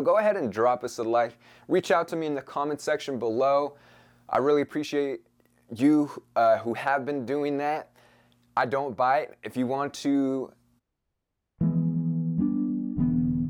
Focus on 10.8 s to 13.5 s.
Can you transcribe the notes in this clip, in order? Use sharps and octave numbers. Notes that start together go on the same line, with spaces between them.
E3 F3 G#3 B3
G3 B3 C4 D4
E1 D3 E3 B3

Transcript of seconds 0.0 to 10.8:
go ahead and drop us a like. Reach out to me in the comment section below. I really appreciate you uh, who have been doing that. I don't bite. If you want to